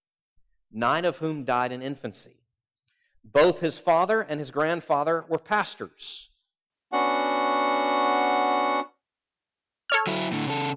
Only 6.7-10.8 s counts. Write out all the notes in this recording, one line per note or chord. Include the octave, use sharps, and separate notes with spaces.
B3 C#4 D4 F#4 F#5
A4 C#5 F6
F#3 E4
A2 D3
C#3 A4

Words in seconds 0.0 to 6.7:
nine of whom died in infancy. Both his father and his grandfather were pastors.